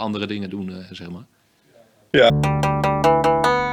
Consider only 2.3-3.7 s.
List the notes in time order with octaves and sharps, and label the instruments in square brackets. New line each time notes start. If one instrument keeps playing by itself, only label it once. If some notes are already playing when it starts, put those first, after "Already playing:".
Already playing: [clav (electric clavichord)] D2 D3
[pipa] G3
G3
G3
E3
E3
B3